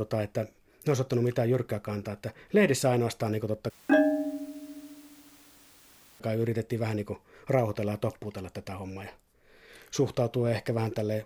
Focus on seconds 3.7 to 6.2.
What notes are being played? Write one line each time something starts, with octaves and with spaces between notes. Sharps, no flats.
C#4 D4 D#5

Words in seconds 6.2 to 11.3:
kai yritettiin vähän niin rauhoitella ja toppuutella tätä hommaa ja suhtautuu ehkä vähän tälle